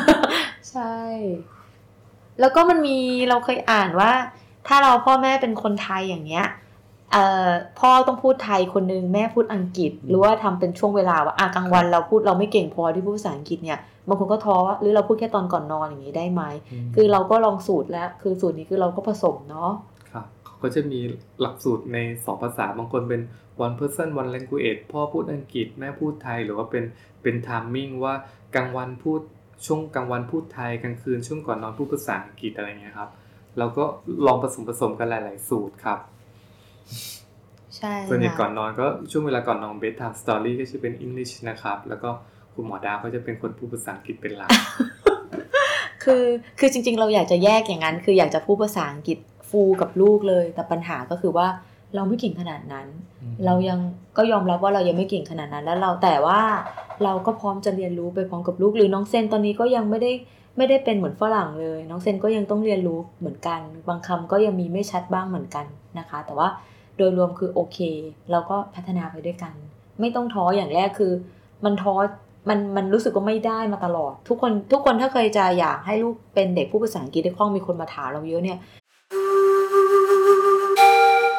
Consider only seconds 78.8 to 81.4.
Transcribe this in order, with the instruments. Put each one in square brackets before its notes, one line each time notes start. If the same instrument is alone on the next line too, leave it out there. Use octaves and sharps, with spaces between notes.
[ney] G4
[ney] A#4 [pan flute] G5